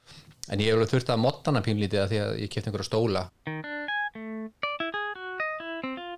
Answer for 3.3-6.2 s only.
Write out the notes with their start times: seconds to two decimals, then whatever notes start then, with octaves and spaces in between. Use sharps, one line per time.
3.47 D#3
3.64 D4
3.88 G#5
4.15 A3
4.63 D5
4.80 E4
4.94 G#4
5.15 F#4
5.40 D#5
5.60 E4
5.84 C4
5.97 F4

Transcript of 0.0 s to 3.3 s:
En ég hef alveg þurft að mottana pínlítið að því að ég kefti einhverja stóla